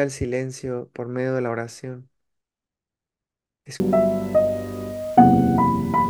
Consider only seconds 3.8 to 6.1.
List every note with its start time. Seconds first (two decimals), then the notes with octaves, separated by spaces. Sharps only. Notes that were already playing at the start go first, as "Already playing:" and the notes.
Already playing: G1 G2 F#3
3.93 E5
4.35 D#5
5.17 F#1 E2 C3 E3 F#5
5.58 B5
5.94 B5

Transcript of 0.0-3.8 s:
al silencio por medio de la oración, es